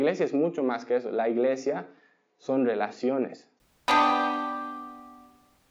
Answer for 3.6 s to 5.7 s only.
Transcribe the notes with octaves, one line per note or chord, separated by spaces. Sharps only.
B3 D4 G4